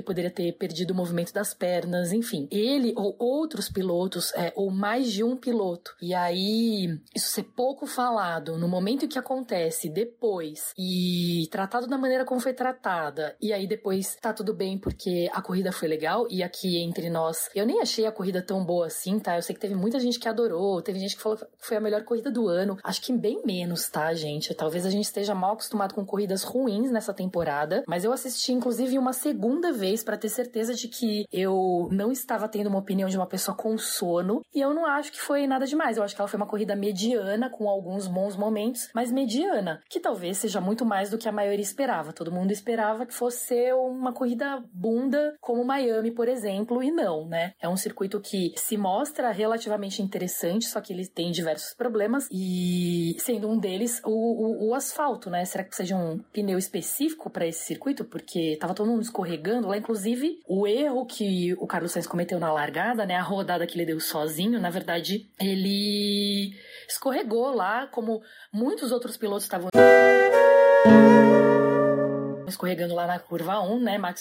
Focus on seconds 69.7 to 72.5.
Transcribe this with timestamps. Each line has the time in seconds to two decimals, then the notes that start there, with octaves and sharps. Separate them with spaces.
69.74 B3 G4 B4 E5
70.31 A#4 C#5
70.85 C#3 A3
71.29 D5